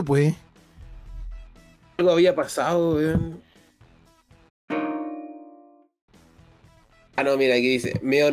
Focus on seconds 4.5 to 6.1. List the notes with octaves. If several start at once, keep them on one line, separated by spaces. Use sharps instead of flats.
D4 D#4 F4 A#4 C#5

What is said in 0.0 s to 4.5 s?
puede? algo había pasado, weón.